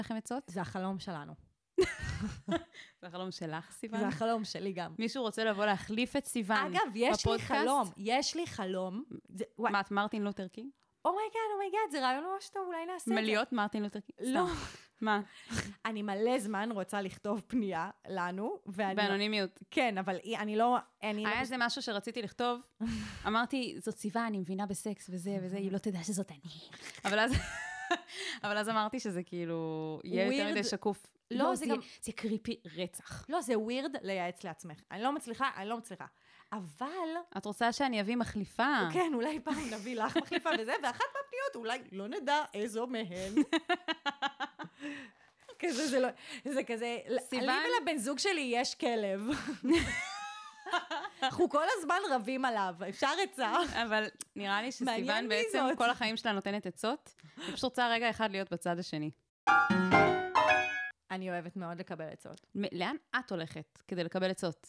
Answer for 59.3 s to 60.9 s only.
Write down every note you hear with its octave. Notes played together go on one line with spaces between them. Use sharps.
G5 G#5 D6 F6
F#3
G#1 D#4 G#4 F5 G5 C6
F#4
D#5 A5 B5 C6
F#5 G#6 D#7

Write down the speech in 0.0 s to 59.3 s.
לכם עצות? זה החלום שלנו. זה החלום שלך, סיוון? זה החלום שלי גם. מישהו רוצה לבוא להחליף את סיוון אגב, יש לי בפודקאסט? חלום, יש לי חלום. מה, את מרטין לותר קינג? אומייגאד, אומייגאד, זה רעיון ממש טוב, אולי נעשה את זה. מלהיות מרטין לותר קינג? לא. מה? אני מלא זמן רוצה לכתוב פנייה לנו, ואני... באנונימיות. כן, אבל לא... אני לא היה איזה משהו שרציתי לכתוב, אמרתי, זאת סיבה, אני מבינה בסקס וזה וזה, היא לא תדע שזאת אני. אבל אז... אבל אז אמרתי שזה כאילו, יהיה יותר. מדי שקוף. לא, לא, זה זה גם- זה קריפי רצח. לא, זה ווירד לייעץ לעצמך. אני לא מצליחה, אני לא מצליחה. אבל, את רוצה שאני אביא מחליפה? כן, אולי פעם נביא לך מחליפה וזה, ואחת מהפניות, אולי לא נדע איזו מהן. כזה, זה לא, זה כזה, סיוון? לי ולבן זוג שלי יש כלב. אנחנו כל הזמן רבים עליו, אפשר עצה? אבל נראה לי שסיוון בעצם זאת. כל החיים שלה נותנת עצות, היא פשוט רוצה רגע אחד להיות בצד השני.